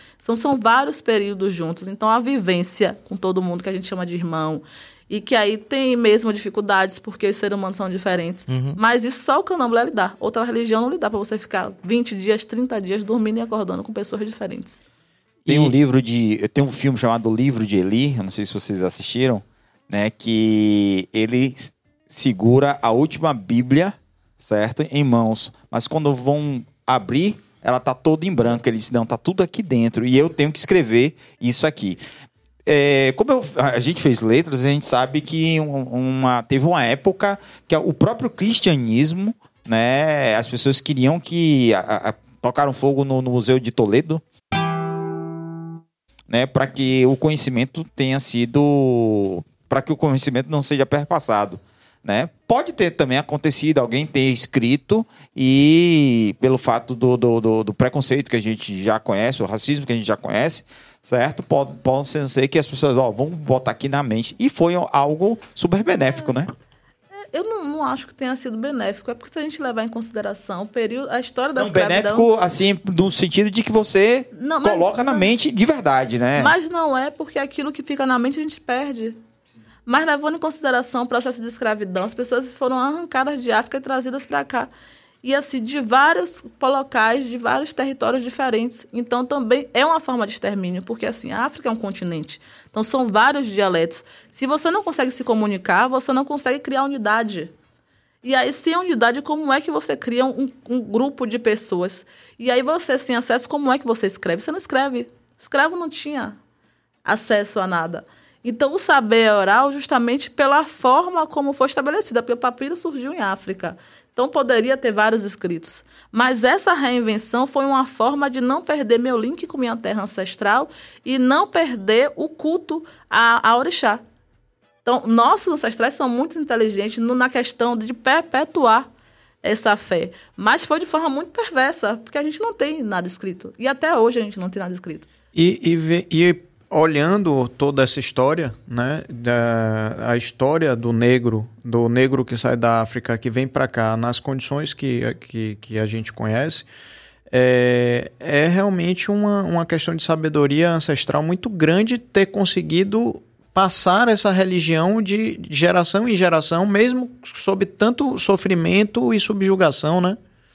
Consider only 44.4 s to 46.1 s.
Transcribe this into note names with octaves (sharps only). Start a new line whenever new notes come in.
E3 G4